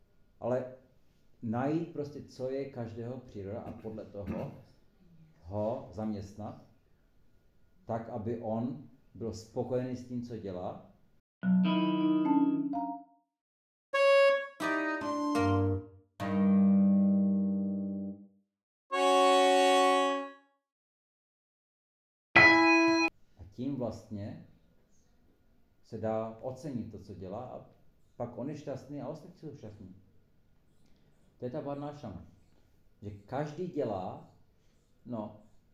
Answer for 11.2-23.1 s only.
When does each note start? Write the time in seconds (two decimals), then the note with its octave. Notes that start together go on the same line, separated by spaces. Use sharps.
11.43 B1 F#3
11.65 D#3 E4
12.01 D#4
12.25 C#4 D4 A5
12.73 F5 A#5
13.94 C#5
14.60 D#4 E4 G4 D5
15.01 D4 C6
15.35 G2 A#3 A#4
16.20 G2 D#3
18.93 C#4 F#4 C#5
22.36 E4 G#5 B6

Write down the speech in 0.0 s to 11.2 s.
ale najít prostě, co je každého příroda a podle toho ho zaměstnat, tak, aby on byl spokojený s tím, co dělá